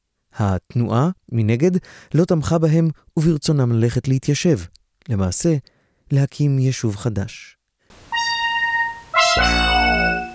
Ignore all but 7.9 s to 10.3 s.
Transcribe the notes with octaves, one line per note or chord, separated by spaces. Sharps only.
A#5
E5 F5 C6 E6
A#1 F#5 E7